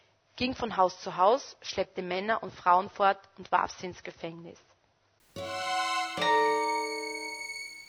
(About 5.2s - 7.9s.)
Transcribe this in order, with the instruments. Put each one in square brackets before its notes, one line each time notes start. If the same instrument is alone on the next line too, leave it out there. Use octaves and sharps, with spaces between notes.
[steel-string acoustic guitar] E4 C#5 [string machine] F#5 C6 E6
[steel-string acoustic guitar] D#4 A4 [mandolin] D5 A#5 [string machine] C#7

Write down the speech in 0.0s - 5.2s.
ging von Haus zu Haus, schleppte Männer und Frauen fort und warf sie ins Gefängnis.